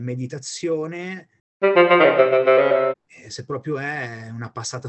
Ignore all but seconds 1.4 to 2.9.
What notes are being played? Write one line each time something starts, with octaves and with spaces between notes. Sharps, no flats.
G3
F3
F3
D#3
C#3
C3
C3
C3
C#3
C3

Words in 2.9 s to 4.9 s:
eh, se proprio è una passata